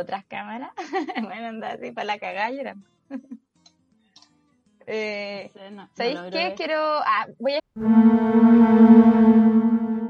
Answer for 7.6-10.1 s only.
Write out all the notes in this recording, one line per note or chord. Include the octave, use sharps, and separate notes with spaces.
A3 A#3